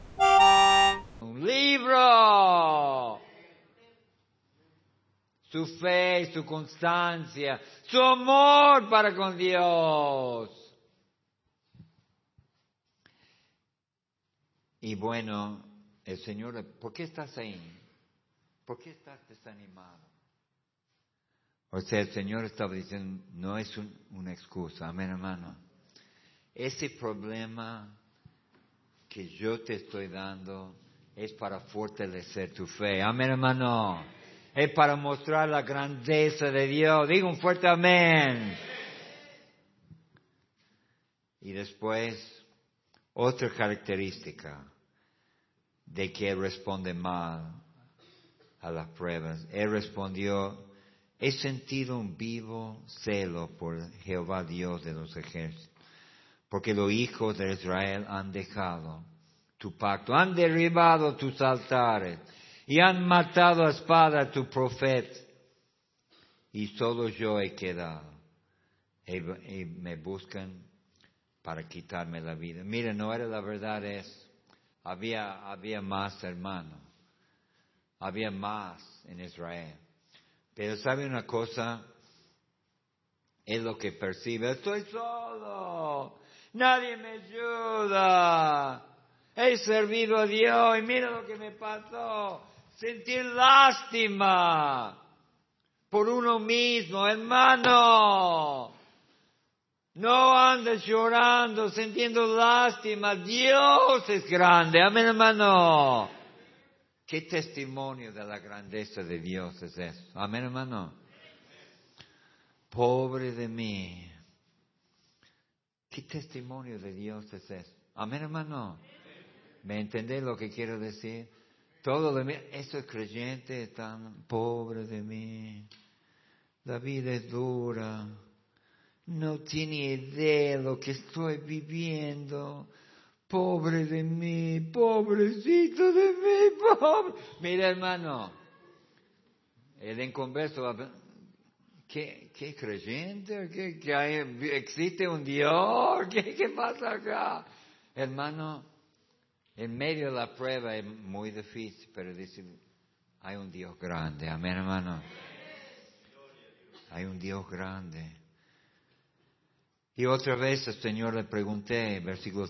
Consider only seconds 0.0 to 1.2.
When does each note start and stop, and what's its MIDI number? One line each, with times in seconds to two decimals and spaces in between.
0.20 0.38 67
0.20 0.38 77
0.20 0.89 79
0.39 0.92 55
0.39 0.92 82